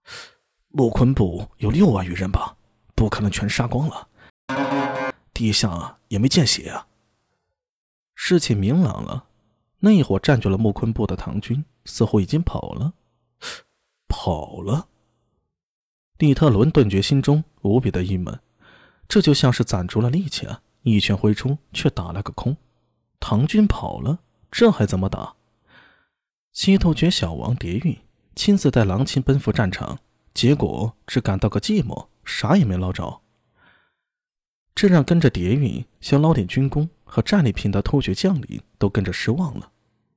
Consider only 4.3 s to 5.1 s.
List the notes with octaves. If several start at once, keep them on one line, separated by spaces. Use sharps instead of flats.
C3
C#3
C3
C#3
C3
C3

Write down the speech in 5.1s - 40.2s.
地下也没见血啊。事情明朗了，那一伙占据了木昆部的唐军似乎已经跑了，跑了。利特伦顿觉心中无比的郁闷，这就像是攒足了力气啊，一拳挥出却打了个空。唐军跑了，这还怎么打？西突厥小王叠运亲自带狼亲奔赴战场，结果只感到个寂寞，啥也没捞着。这让跟着叠运想捞点军功和战利品的突厥将领都跟着失望了。